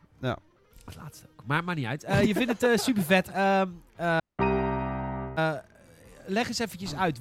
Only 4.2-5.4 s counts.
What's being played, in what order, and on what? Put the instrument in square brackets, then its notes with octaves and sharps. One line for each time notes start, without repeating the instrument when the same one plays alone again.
[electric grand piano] C2 G4 A#5 D#7